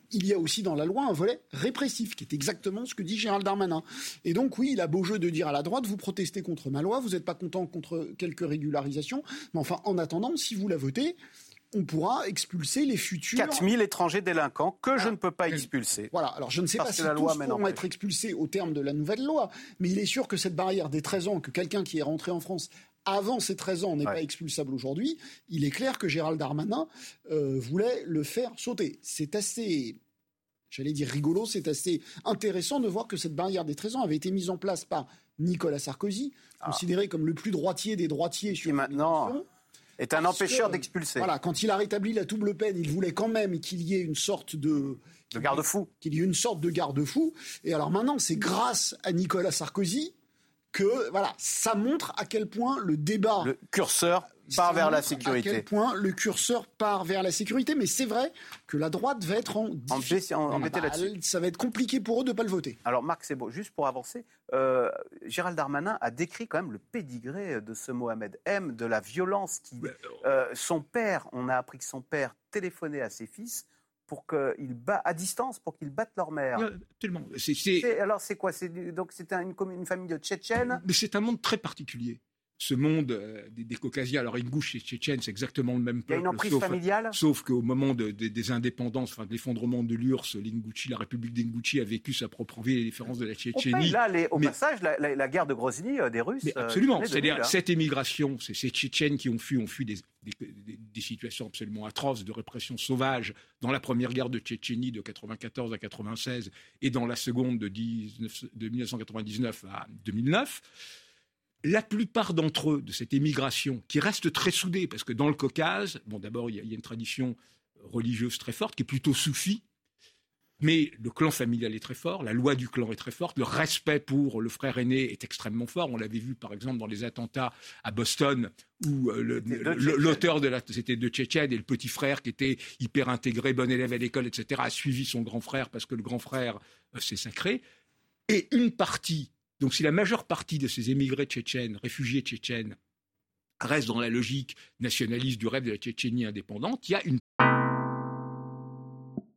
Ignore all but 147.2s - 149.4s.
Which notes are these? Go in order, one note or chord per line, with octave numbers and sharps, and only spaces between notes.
C3 A3 B3 E4 D#5 A#5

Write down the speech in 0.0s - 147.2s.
Il y a aussi dans la loi un volet répressif, qui est exactement ce que dit Gérald Darmanin. Et donc oui, il a beau jeu de dire à la droite, vous protestez contre ma loi, vous n'êtes pas content contre quelques régularisations, mais enfin, en attendant, si vous la votez, on pourra expulser les futurs. 4000 étrangers délinquants que je ne peux pas expulser. Voilà, alors je ne sais pas si la tous loi pourront être expulsés au terme de la nouvelle loi, mais il est sûr que cette barrière des 13 ans, que quelqu'un qui est rentré en France avant ses 13 ans n'est pas expulsable aujourd'hui, il est clair que Gérald Darmanin euh, voulait le faire sauter. C'est assez j'allais dire rigolo, c'est assez intéressant de voir que cette barrière des 13 ans avait été mise en place par Nicolas Sarkozy, ah. considéré comme le plus droitier des droitiers sur maintenant est un empêcheur d'expulser. Voilà, quand il a rétabli la double peine, il voulait quand même qu'il y ait une sorte de de garde-fou, qu'il y ait une sorte de garde-fou. Et alors maintenant, c'est grâce à Nicolas Sarkozy que voilà, ça montre à quel point le débat. Le curseur part vers la sécurité. À quel point le curseur part vers la sécurité, mais c'est vrai que la droite va être en, en, là-dessus. Ça va être compliqué pour eux de ne pas le voter. Alors Marc, c'est beau. Juste pour avancer, euh, Gérald Darmanin a décrit quand même le pédigré de ce Mohamed M, de la violence qui. Euh, son père, on a appris que son père téléphonait à ses fils pour qu'ils battent à distance pour qu'ils battent leur mère. absolument. alors c'est quoi? Donc c'est une, une, famille de Tchétchènes? Mais c'est un monde très particulier ce monde euh, des, des, Caucasiens, alors Ingouche et Tchétchène, c'est exactement le même peuple. Il y a une emprise familiale Sauf qu'au moment des indépendances, enfin de l'effondrement de l'URSS, la République d'Ingouchi a vécu sa propre vie, les différences de la Tchétchénie. Là, au passage, la, guerre de Grozny euh, des Russes. Mais euh, absolument. C'est-à-dire, cette émigration, c'est ces Tchétchènes qui ont fui, ont fui des, des, situations absolument atroces de répression sauvage dans la première guerre de Tchétchénie de 94 à 96 et dans la seconde de, 19, de 1999 à 2009 la plupart d'entre eux, de cette émigration, qui reste très soudée, parce que dans le Caucase, bon, d'abord, il y, a une tradition religieuse très forte, qui est plutôt soufie, mais le clan familial est très fort, la loi du clan est très forte, le respect pour le frère aîné est extrêmement fort. On l'avait vu par exemple dans les attentats à Boston où euh, l'auteur de la c'était de Tchétchène et le petit frère qui était hyper intégré, bon élève à l'école, etc. a suivi son grand frère parce que le grand frère euh, s'est sacré. Et une partie donc si la majeure partie de ces émigrés tchétchènes, réfugiés tchétchènes, reste dans la logique nationaliste du rêve de la Tchétchénie indépendante, il y a une